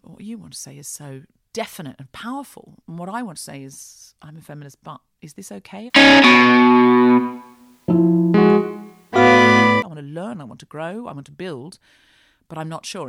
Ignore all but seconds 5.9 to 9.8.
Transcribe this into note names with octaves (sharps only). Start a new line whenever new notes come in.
C#4 D#4
B2
F3 E4
G#3 F#4
A2 B3 F#4 D5 F5 B5